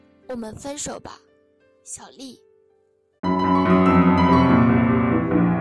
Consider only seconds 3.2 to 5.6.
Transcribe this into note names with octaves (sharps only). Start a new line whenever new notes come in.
F#2 B5
B5
F#2
C#6
F#2 D#6
F2 E6
D#6
F2
B5
C3 C#6
A#2
C2
G3
E3
A#1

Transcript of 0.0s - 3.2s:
我们分手吧，小丽。